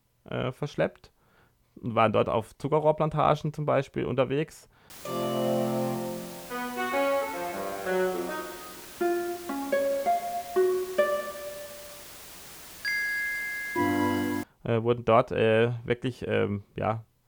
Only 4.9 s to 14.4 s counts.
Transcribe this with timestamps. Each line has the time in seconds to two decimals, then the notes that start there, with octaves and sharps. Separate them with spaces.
5.05 C3 F3 A3 D5
6.50 B3
6.77 F#4
6.93 C#4
7.22 A4
7.34 F3
7.53 G2
7.85 F#3
8.13 F2
8.28 D#4
9.01 F4
9.49 C#4
9.72 C#5
10.06 F5
10.56 F#4
10.98 D5
12.85 G#6 C7
13.76 G2 B3 D4 F4 B5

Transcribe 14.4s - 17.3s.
äh, wurden dort äh, wirklich ähm, ja,